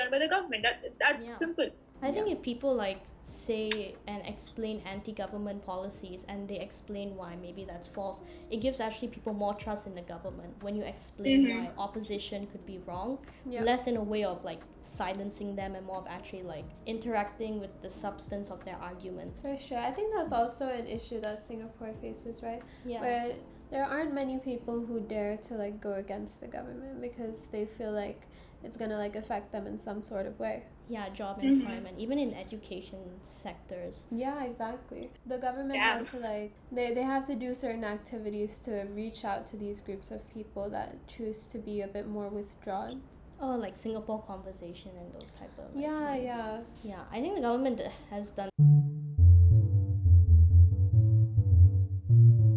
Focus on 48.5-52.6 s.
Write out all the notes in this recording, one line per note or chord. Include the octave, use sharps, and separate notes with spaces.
D3
F2
A2
G2
F2
E2
F2
G2
A2
G2
F2
G2
A#2
A2